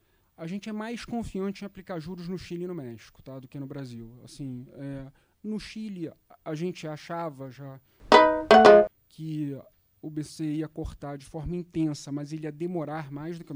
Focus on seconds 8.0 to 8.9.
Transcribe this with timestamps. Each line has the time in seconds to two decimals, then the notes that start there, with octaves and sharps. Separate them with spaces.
8.12 D#4 B4
8.51 A3 F#5
8.65 F3 G#3